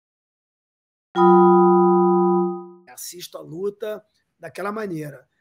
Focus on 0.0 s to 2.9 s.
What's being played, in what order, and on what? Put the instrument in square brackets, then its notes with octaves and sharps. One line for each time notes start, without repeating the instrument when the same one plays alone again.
[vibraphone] F#3 F4 G5 B5 D#6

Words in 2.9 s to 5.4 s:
Assisto a luta daquela maneira.